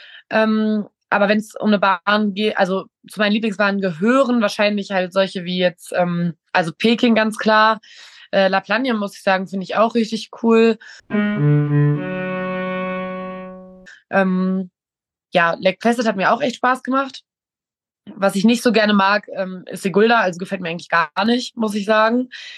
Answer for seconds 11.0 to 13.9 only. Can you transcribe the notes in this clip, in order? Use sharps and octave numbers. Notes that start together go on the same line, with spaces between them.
G#3
D3
D3
F#3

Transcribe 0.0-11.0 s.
Ähm, aber wenn es um eine Bahn geht, also zu meinen Lieblingsbahnen gehören wahrscheinlich halt solche wie jetzt, ähm, also Peking ganz klar, äh, La Plagne, muss ich sagen, finde ich auch richtig cool.